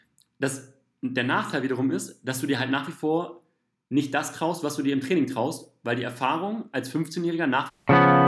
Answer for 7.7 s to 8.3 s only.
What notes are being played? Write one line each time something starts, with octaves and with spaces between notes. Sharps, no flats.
C#3 F3 B3